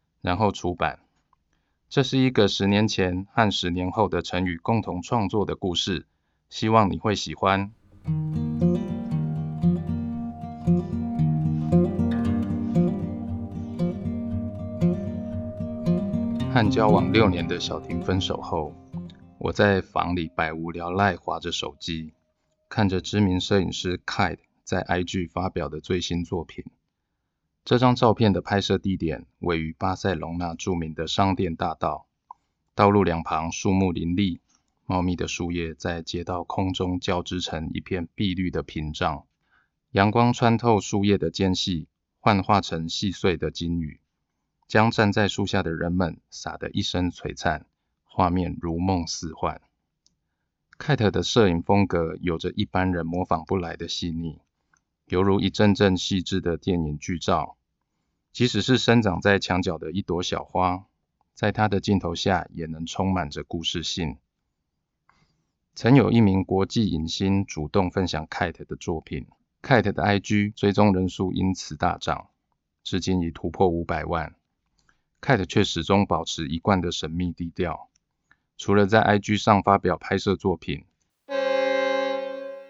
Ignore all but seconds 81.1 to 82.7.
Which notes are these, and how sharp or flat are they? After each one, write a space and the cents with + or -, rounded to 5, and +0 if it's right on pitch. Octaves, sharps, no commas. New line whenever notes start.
G3 +0 C#4 -20 C5 +0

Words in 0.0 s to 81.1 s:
然后出版。这是一个十年前和十年后的成语共同创作的故事。希望你会喜欢。和交往六年的小婷分手后，我在房里百无聊赖，划着手机，看着知名摄影师 Kite 在 IG 发表的最新作品。这张照片的拍摄地点位于巴塞隆纳著名的商店大道，道路两旁树木林立。茂密的树叶在街道空中交织成一片碧绿的屏障，阳光穿透树叶的间隙，幻化成细碎的金雨，将站在树下的人们洒得一身璀璨，画面如梦似幻。凯特的摄影风格有着一般人模仿不来的细腻，犹如一阵阵细致的电影剧照。即使是生长在墙角的一朵小花，在他的镜头下也能充满着故事性。曾有一名国际影星主动分享 Kate 的作品，Kate 的 IG 追踪人数因此大涨，至今已突破五百万。Kate 却始终保持一贯的神秘低调，除了在 IG 上发表拍摄作品，